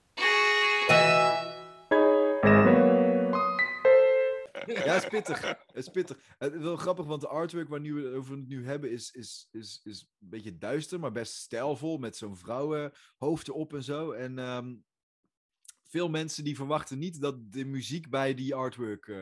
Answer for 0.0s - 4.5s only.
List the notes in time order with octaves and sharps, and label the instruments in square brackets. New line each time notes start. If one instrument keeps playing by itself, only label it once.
[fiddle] F#4 G#4
[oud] E3 F#4 D#5 [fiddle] E5
[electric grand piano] D#4 G#4 C#5 B5 G#6
G#1 G#3 G#4 A#6 E7
F#3 A#3 B3 B4 C#5
C6 D#6
B6
A4 C5